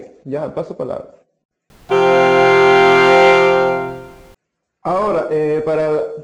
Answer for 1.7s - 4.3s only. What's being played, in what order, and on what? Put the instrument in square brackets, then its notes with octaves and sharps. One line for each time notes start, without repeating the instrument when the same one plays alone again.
[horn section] C3 F3 C4 G4 F5